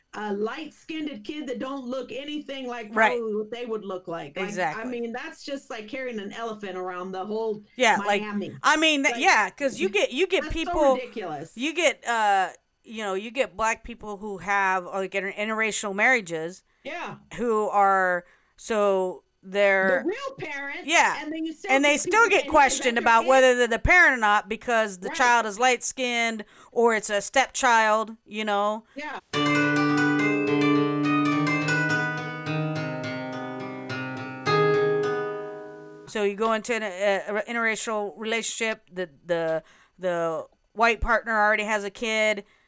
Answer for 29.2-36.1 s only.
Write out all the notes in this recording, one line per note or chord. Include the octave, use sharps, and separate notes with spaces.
D3 D5
C5
B4
D3
G4
B3
B4
G#3 C5
D3
D5
D3
B3 D#5
D5
D#3
C5
D#3
B4
B3 B4
B3
D#3
C3
C3
B3
G3
C3
C3
D#3 G#4
D#3
B3